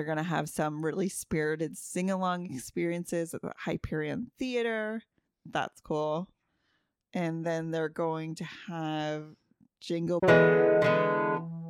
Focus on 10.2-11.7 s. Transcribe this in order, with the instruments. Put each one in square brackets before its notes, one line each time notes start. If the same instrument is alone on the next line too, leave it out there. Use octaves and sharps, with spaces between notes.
[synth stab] F#3
[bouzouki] D3 G#3 B3 [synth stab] E3
[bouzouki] D3 G#3 B3